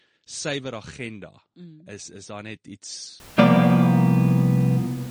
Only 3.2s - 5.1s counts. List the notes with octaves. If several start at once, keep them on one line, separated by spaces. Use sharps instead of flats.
C2 F3 A#3 B3 D5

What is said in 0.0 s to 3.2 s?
suiwer agenda mm. is is daar net iets